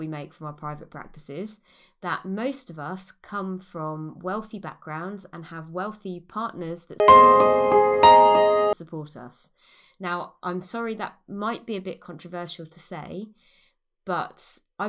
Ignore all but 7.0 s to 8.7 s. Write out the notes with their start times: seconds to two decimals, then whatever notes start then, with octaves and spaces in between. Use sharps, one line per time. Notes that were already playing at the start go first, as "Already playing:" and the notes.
Already playing: G#4 D#5
7.08 C5 C6
7.40 D#5
7.71 G#4
8.03 D#5 A#5
8.35 D#5